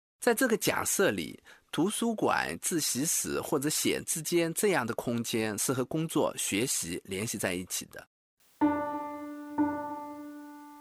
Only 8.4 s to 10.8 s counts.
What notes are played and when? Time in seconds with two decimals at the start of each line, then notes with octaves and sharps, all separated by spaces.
8.61 D4
9.58 D4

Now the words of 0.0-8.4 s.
在这个假设里，图书馆、自习室或者写字间这样的空间是和工作、学习联系在一起的，